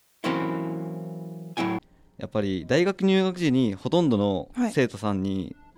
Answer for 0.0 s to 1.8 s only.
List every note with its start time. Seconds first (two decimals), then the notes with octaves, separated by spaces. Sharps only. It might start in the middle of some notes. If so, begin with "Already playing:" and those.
0.24 E3 F#3 A#3 C4 C#4 E4
1.57 A2 F#3 E4 G5 G#5